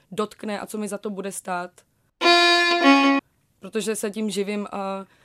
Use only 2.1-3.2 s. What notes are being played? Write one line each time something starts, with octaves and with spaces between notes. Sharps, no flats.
F4
C#4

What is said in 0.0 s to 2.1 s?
dotkne a co mi za to bude stát,